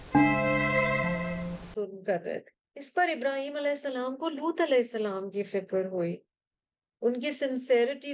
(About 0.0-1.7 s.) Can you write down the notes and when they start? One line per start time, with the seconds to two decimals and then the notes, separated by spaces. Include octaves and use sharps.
0.15 C#3 G#3 D4 C5 E5
1.04 F3